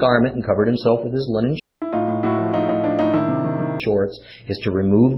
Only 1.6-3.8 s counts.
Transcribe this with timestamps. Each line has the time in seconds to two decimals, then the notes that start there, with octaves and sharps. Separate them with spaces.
1.82 E4
1.93 A2 D#4 F4
2.08 A2
2.23 A2 E4 F#4
2.39 F3
2.53 F3 D#4 F4
2.69 A2 D#4
2.84 F3 D4
2.99 A2 D#4
3.13 D#3 D4 E4
3.28 C3
3.44 D#3
3.59 D#3